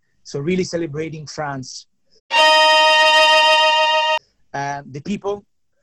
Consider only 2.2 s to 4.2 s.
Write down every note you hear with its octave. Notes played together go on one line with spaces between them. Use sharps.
D#5 A#5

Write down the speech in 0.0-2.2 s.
So really celebrating france.